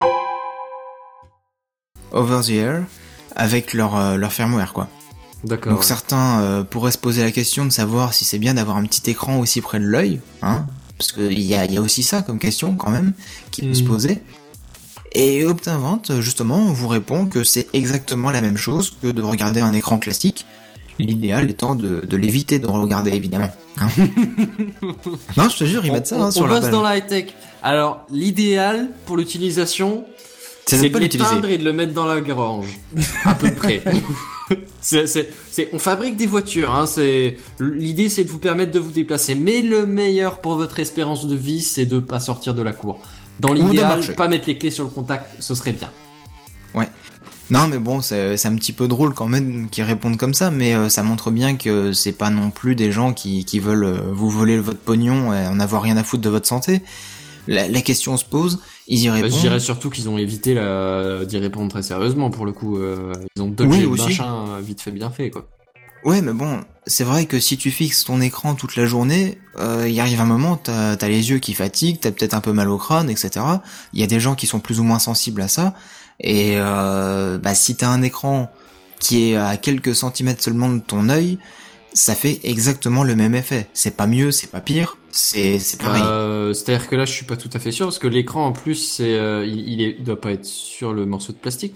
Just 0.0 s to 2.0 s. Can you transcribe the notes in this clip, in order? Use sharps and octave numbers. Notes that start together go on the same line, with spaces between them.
C5 G5 G#5 B5 C6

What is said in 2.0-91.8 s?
Over the Air, avec leur euh, leur firmware quoi. D'accord. Donc ouais. certains euh, pourraient se poser la question de savoir si c'est bien d'avoir un petit écran aussi près de l'œil, hein, parce qu'il y a, il y a aussi ça comme question quand même qui peut se poser. Et Optinvent, justement, vous répond que c'est exactement la même chose que de regarder un écran classique, l'idéal étant de, de l'éviter de regarder évidemment. hein. non, je te jure, ils mettent ça on- hein, sur on la bosse dans la high-tech. Alors, l'idéal pour l'utilisation, C'est de l'éteindre et de le mettre dans la grange. à peu près. c'est, on fabrique des voitures, hein, l'idée c'est de vous permettre de vous déplacer. Mais le meilleur pour votre espérance de vie, c'est de pas sortir de la cour. Dans l'idéal, pas mettre les clés sur le contact, ce serait bien. Non, mais bon, c'est c'est un petit peu drôle quand même qu'ils répondent comme ça, mais euh, ça montre bien que c'est pas non plus des gens qui, qui veulent euh, vous voler votre pognon et en avoir rien à foutre de votre santé. La, la question se pose, ils y Bah, répondent. je dirais surtout qu'ils ont évité la, d'y répondre très sérieusement pour le coup. euh, ils ont dodgé Oui, le machin vite fait bien fait quoi. Ouais, mais bon, c'est vrai que si tu fixes ton écran toute la journée, euh, il arrive un moment, t'as as les yeux qui fatiguent, t'as peut-être un peu mal au crâne, etc. Il y a des gens qui sont plus ou moins sensibles à ça. Et euh, bah, si t'as un écran qui est à quelques centimètres seulement de ton œil, ça fait exactement le même effet. C'est pas mieux, c'est pas pire, c'est c'est pareil. Euh, C'est-à-dire que là, je suis pas tout à fait sûr parce que l'écran en plus, c'est, euh, il, il, est, il doit pas être sur le morceau de plastique,